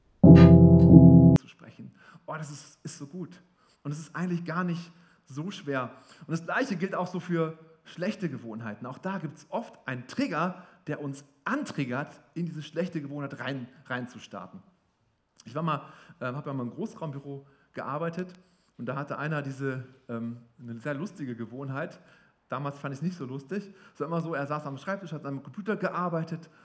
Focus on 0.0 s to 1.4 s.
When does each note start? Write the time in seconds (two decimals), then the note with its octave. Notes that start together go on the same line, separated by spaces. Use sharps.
0.24 F2 C3 E3
0.89 F2 C3 E3